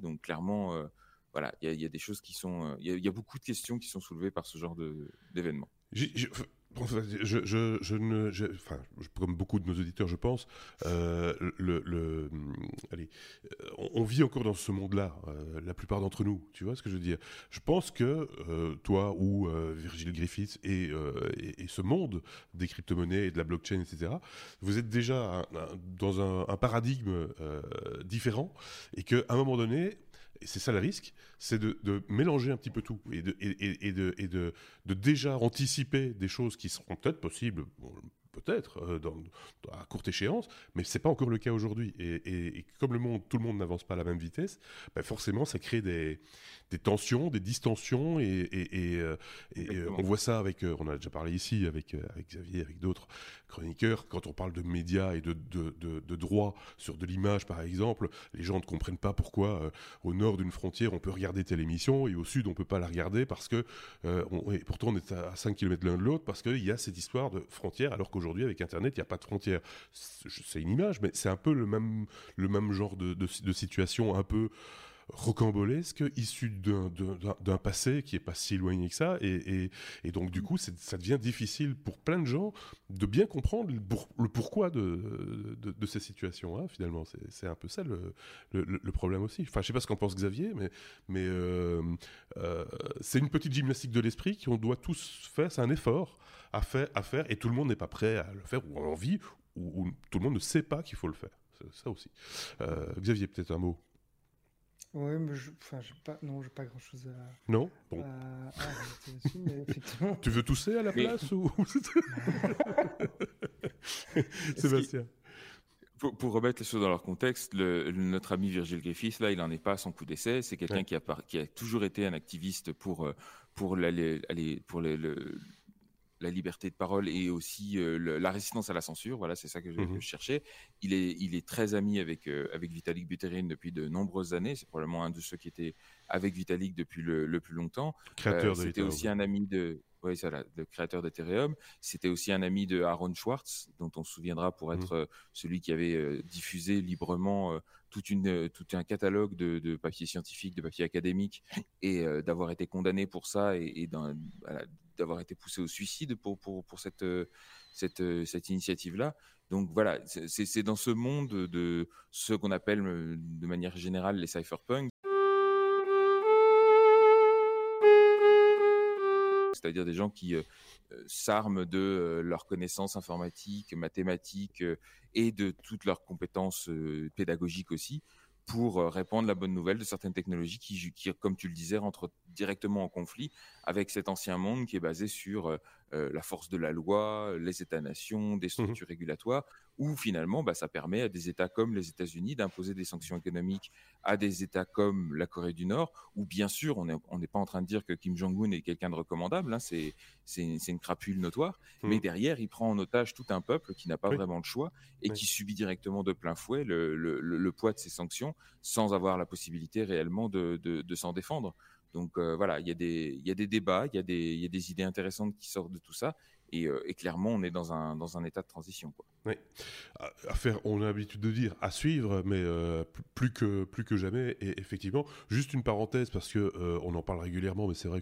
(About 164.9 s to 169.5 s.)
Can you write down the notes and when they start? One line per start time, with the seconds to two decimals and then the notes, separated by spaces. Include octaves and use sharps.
165.08 G4
165.86 G4
166.26 A4
167.83 G#4
168.21 G#4
168.61 G#4
169.00 G4